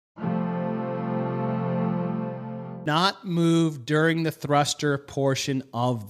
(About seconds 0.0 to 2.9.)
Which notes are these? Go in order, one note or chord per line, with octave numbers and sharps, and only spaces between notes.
C3 F3 G3 A3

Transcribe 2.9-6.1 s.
not move during the thruster portion of